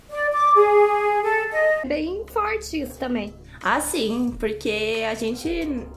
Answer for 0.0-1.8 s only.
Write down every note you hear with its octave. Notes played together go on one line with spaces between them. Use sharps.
D5
D6
G#4
A4
D#5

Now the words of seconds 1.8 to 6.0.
bem forte isso também. Ah, sim. Porque a gente